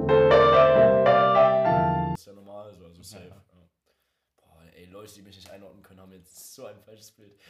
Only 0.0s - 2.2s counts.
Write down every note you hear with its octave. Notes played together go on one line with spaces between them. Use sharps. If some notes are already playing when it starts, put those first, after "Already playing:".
Already playing: E2 D3 A3 C4
A4 C5
A#4 D5
C5 E5
C3 G3 A#3 C5 E5
D5 F5
E5 G5
E2 D3 F3 A#3 F5 A5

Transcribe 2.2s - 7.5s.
ist ja normal, so, also safe. Ja ey, Leute, die mich nicht einordnen können, haben jetzt so ein falsches Bild.